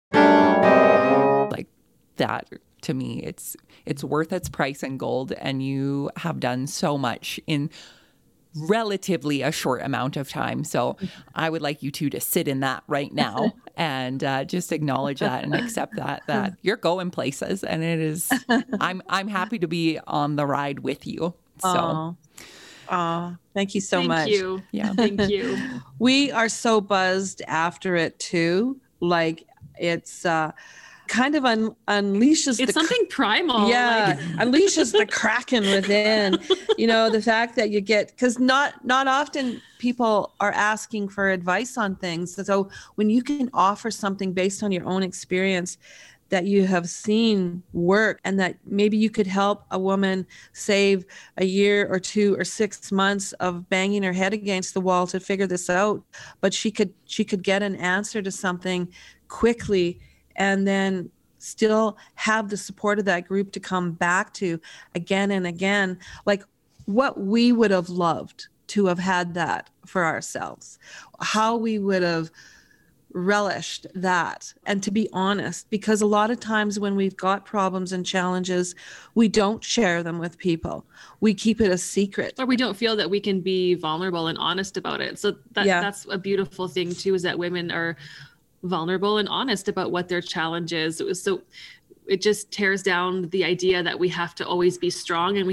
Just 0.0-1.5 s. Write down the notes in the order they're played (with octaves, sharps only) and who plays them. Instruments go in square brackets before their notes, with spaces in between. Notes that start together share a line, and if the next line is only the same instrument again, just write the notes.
[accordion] F#2 G3 [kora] A3 C#4 A#4 [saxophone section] D4 [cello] C#5
[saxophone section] C3 B3 C4 [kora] G#3 G4 [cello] D#5
[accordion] C#3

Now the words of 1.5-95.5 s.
Like that to me, it's it's worth its price in gold. And you have done so much in relatively a short amount of time. So I would like you two to sit in that right now and uh, just acknowledge that and accept that that you're going places, and it is. I'm I'm happy to be on the ride with you. So. Oh, thank you so thank much. You. Yeah, thank you. we are so buzzed after it too. Like it's uh kind of un- unleashes it's something cr- primal yeah like. unleashes the kraken within you know the fact that you get because not not often people are asking for advice on things so when you can offer something based on your own experience that you have seen work and that maybe you could help a woman save a year or two or six months of banging her head against the wall to figure this out. But she could she could get an answer to something quickly and then still have the support of that group to come back to again and again. Like what we would have loved to have had that for ourselves. How we would have relished that and to be honest because a lot of times when we've got problems and challenges we don't share them with people we keep it a secret or we don't feel that we can be vulnerable and honest about it so that, yeah. that's a beautiful thing too is that women are vulnerable and honest about what their challenge is. So it just tears down the idea that we have to always be strong and we